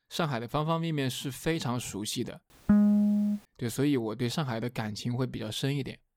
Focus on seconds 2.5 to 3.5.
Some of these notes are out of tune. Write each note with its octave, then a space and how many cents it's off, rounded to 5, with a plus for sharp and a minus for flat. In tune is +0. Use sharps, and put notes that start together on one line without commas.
G#3 -5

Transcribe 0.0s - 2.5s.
上海的方方面面是非常熟悉的。